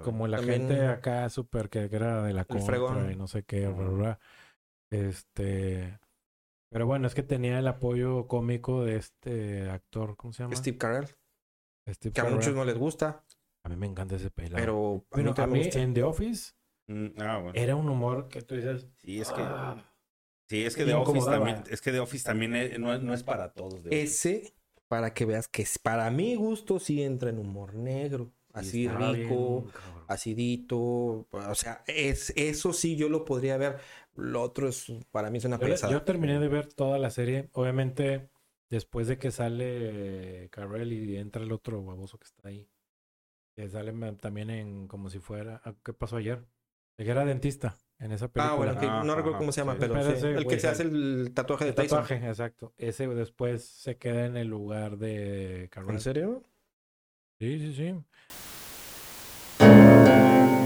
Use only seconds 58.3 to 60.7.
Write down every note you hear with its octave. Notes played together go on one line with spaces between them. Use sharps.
D2 A#2 G#3 A3 B3 C#4
C3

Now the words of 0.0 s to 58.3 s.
la- como También- agente acá súper que, era de la contra fregón. y no sé qué. bla, bla, bla. Este... Pero bueno, es que tenía el apoyo cómico de este actor, ¿cómo se llama? Steve Carell, Steve que a muchos no les gusta, A mí me encanta ese pelado. pero a bueno, a también mí me gusta. en The Office Mm, ah, bueno. era un humor que tú dices... Sí, es que. "Ah". Sí, es que The Office también. Es que The Office también es- no, es- no es para todos. Ese, para que veas que es- para mi gusto sí entra en humor negro, así rico, bien, acidito, o sea, es, eso sí yo lo podría ver, lo otro es, para mí es una pesada. yo terminé de ver toda la serie. Obviamente, después de que sale Carell y entra el otro baboso que está ahí. Que sale también en como si fuera. ah, ¿Qué pasó ayer? El que era dentista en esa película. Ah, bueno, que Ah, no recuerdo cómo se llama, sí. pero sí, el que güey, se hace el tatuaje de El Tyson. tatuaje, exacto. Ese después se queda en el lugar de Carell. ¿En serio? Sí, sí, sí.